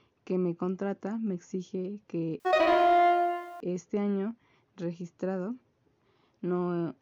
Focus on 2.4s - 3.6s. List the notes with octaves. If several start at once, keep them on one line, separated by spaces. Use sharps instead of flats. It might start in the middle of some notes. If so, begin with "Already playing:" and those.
F#4
D#5
E4
F4